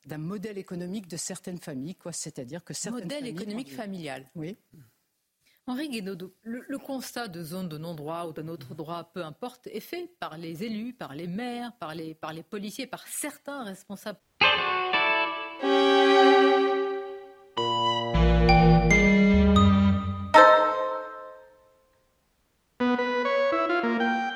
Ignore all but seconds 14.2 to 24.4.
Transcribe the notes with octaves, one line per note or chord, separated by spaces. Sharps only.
G#4 A4 C5 D5
F#4
E4 A4 D5
C#4 G4 G5
A#2 B5
A#1 E3
G#1 G5
G3 G#3 C7
D2
F#2 D#6
D#4 A4 C5
B3
B4
C#5
E4
F4
A#3
G5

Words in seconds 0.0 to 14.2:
modèle économique de certaines familles, quoi. C'est-à-dire que certaines modèle économique familial. Oui. Henri Guénaudot, le, constat de zone de non-droit ou d'un autre droit, peu importe, est fait par les élus, par les maires, par les, par les policiers, par certains responsables